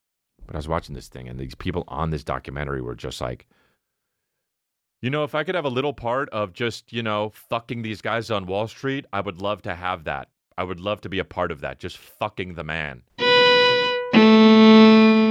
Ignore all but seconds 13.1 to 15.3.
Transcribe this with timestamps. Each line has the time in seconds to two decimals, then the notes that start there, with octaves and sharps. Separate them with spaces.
13.21 B4
14.13 A3